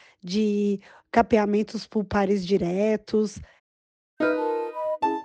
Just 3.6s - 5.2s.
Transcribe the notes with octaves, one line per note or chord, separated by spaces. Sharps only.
D#4 B4 E5 F6 G6
F4 A#4 A5
D#5 B5
C#4 E4 G#4 A5